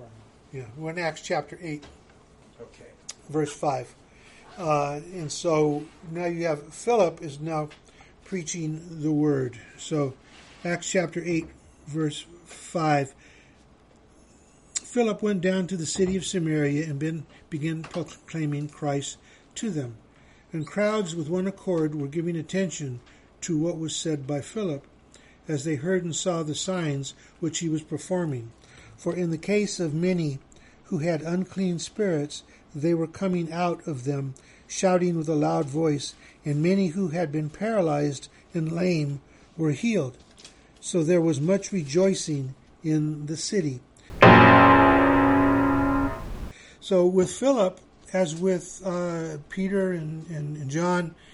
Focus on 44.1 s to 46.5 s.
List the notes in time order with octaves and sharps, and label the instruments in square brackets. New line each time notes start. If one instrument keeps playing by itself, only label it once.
[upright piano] A#1 F#2 [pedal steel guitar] C#4 B4 C5